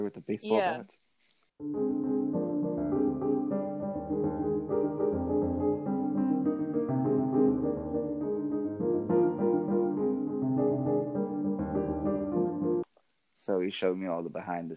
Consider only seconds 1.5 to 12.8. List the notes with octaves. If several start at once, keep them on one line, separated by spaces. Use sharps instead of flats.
D3
G#3 C4
D3
G#3 C4
D3
F3 A#3 D4
D3
F3 A#3 D4
D2
D3 G#3 C4 G4
D2
D3 G#3 C4 G4
D3
G3 D4
D3
G3 D4
D#2
D#3 G#3
D#2
D#3 G#3
D#3
G#3 D4 G4 A#4
D#3
G#3 D4 G4 A#4
F2
D3 G#3 D4 G#4
F2
D3 G#3 D4 G#4
D3
G3 C4
D3
G3 C4
D#3
A#3 D#4
D#3
A#3 D#4
C3
D#3 G#3 C4 G4
C3
D#3 G#3 C4 G4
D#2
D#3 A#3 D4
D#2
D#3 A#3 D4
D3
G#3 D#4
D3
G#3 D#4
G#2
F3 A#3 F4 A#4
G#2
F3 A#3 F4 A#4
D#3
G3 A#3 F4 A#4
D#3
G3 A#3 F4 A#4
D3
G#3 C4
D3
G#3 C4
C3
D#3 G#3 D4 G#4
C3
D#3 G#3 D4 G#4
D3
G3 A#3
D3
G3 A#3
D#2
D#3 G3 D4 G4
D#2
D#3 G3 D4 G4
G2
F3 A#3 F4
G2
F3 A#3 F4